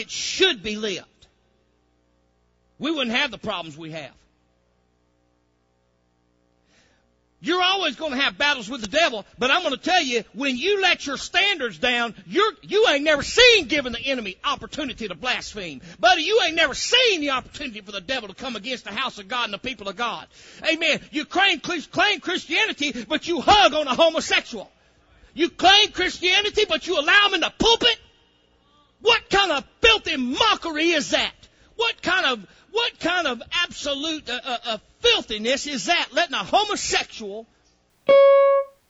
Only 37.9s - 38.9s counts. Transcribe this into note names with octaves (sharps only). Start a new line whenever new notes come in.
C#5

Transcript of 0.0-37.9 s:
it should be lived, we wouldn't have the problems we have. You're always going to have battles with the devil, but I'm going to tell you, when you let your standards down, you're, you ain't never seen giving the enemy opportunity to blaspheme. Buddy, you ain't never seen the opportunity for the devil to come against the house of God and the people of God. Amen. You claim, claim Christianity, but you hug on a homosexual. You claim Christianity, but you allow them in the pulpit? What kind of filthy mockery is that? What kind of what kind of absolute uh, uh, uh, filthiness is that? Letting a homosexual